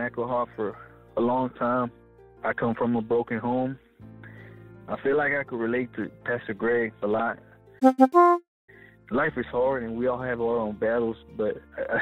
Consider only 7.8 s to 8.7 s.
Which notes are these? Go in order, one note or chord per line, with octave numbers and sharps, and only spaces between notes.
C4
C4
F4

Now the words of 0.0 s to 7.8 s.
alcohol for a long time. I come from a broken home. I feel like I could relate to Pastor Greg a lot.